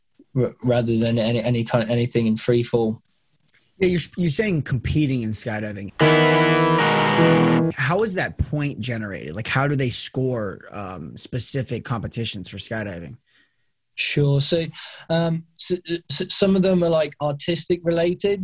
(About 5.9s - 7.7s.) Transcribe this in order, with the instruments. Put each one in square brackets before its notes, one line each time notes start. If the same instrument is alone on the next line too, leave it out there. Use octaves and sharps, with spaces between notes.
[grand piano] D#3 [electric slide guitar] E3 B3 E4
[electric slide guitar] B2 G#3 B3 F#4 A#4
[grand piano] E3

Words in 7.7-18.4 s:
How is that point generated? Like, how do they score um, specific competitions for skydiving? Sure. So, um, so, so, some of them are like artistic related.